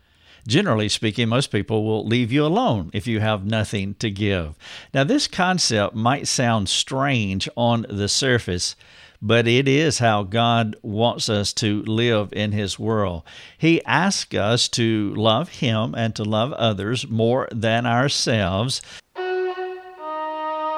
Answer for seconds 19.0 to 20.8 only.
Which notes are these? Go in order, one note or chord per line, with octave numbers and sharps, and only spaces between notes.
F#4
D#4